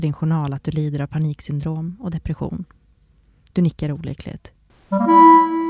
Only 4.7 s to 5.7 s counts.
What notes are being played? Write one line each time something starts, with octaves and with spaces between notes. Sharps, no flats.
G3
A#3
E4